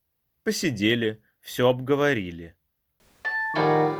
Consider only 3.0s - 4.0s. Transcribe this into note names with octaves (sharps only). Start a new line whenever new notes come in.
A5
A2 D#3 F3 G3 D#4 F#4 G#5